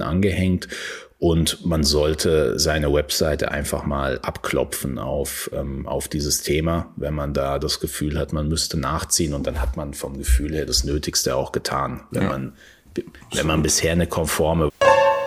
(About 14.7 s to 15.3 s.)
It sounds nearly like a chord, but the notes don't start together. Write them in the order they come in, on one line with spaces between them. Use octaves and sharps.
C#5 C5 A5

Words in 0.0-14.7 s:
angehängt und man sollte seine Webseite einfach mal abklopfen auf, ähm, auf dieses Thema, wenn man da das Gefühl hat, man müsste nachziehen und dann hat man vom Gefühl her das Nötigste auch getan. Wenn ja. man wenn man bisher eine konforme